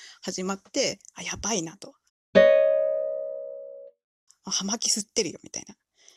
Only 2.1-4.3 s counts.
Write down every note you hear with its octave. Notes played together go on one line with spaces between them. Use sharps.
B4 C#5 D#5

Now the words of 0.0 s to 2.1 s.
始まって、あ、やばいなと。